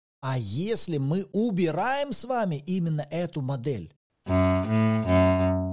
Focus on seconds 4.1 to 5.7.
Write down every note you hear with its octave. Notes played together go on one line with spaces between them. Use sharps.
F#2
A2
F#2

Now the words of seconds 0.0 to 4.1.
А если мы убираем с вами именно эту модель,